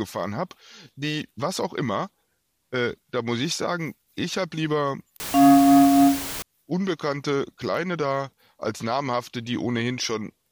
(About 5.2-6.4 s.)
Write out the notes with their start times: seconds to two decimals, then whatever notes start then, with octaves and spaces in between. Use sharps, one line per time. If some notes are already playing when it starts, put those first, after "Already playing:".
5.34 C#4 F5